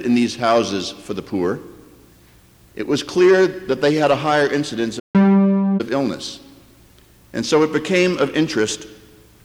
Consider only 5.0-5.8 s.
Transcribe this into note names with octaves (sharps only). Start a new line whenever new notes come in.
G3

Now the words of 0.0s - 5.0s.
in these houses for the poor, it was clear that they had a higher incidence